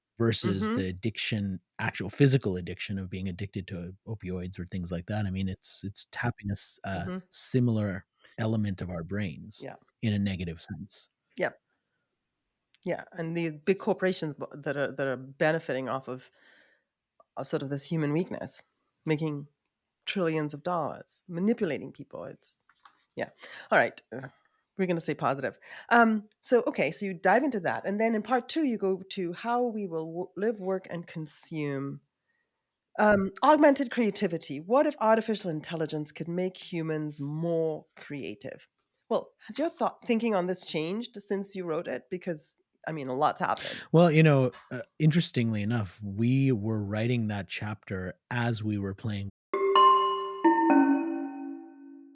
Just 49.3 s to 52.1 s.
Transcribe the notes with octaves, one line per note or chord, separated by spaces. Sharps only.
G4
C6
E4
C#4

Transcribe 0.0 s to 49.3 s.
versus Mhm. the addiction, actual physical addiction of being addicted to opioids or things like that. I mean, it's it's tapping a a Mhm. similar element of our brains Yeah. in a negative sense. Yeah, and the big corporations that are that are benefiting off of uh, sort of this human weakness, making trillions of dollars, manipulating people. It's yeah. All right. uh, We're going to say positive. Um, so, okay, so you dive into that. And then in part two, you go to how we will w- live, work, and consume. Um, augmented creativity. What if artificial intelligence could make humans more creative? Well, has your thought thinking on this changed since you wrote it? Because I mean, a lot's happened. Well, you know, uh, interestingly enough, we were writing that chapter as we were playing